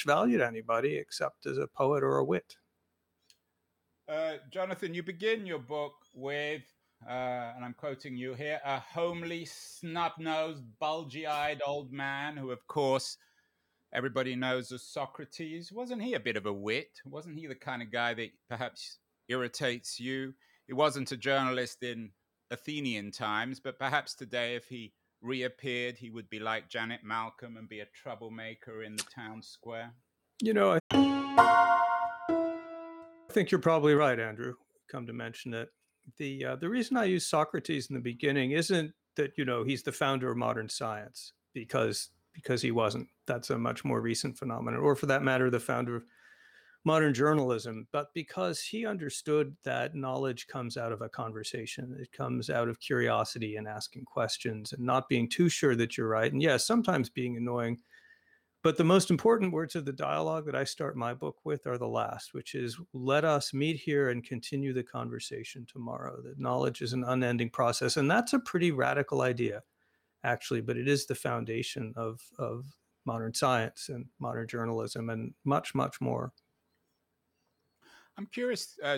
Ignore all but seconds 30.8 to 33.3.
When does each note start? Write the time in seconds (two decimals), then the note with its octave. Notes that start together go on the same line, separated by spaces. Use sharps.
30.91 C#4 F#7
31.38 F5 A#5 C6 C#6 F6 F#6
32.29 E4